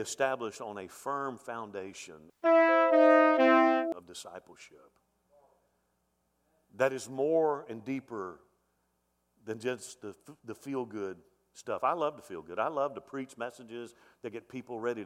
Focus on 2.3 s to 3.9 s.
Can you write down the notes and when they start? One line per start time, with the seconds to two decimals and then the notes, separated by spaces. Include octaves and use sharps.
2.44 E4 E5
2.68 C5
2.91 D#4 E5
3.14 E5
3.38 C4 E4
3.61 E4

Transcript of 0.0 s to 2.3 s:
established on a firm foundation